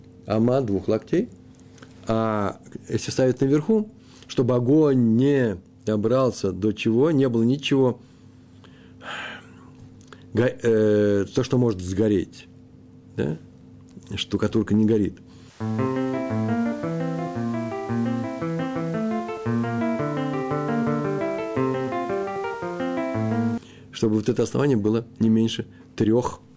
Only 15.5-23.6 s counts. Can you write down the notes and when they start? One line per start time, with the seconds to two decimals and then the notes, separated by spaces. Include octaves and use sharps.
15.60 A2
15.79 C3
15.96 C4
16.14 E4
16.30 A2
16.48 A#3
16.66 D4
16.83 E3
17.00 C4
17.19 F4
17.35 A#2
17.54 E4
17.71 G4
17.89 A#2
18.06 C4
18.24 E4
18.42 E3
18.59 C4
18.76 E3
18.94 A3
19.11 F4
19.28 A4
19.46 A#2
19.64 A#3
19.81 E4
19.99 D3
20.17 C4
20.33 G4
20.51 D3
20.68 A#3
20.87 D3
21.05 G3
21.21 E4
21.38 A4
21.57 C3
21.74 C4
21.92 F4
22.09 G3
22.27 G4
22.44 A#4
22.62 F3
22.80 C4
22.97 E4
23.14 A2
23.31 A#3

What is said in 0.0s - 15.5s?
ама, двух локтей, а если ставить наверху, чтобы огонь не добрался до чего, не было ничего, э, то, что может сгореть. Да? штукатурка не горит.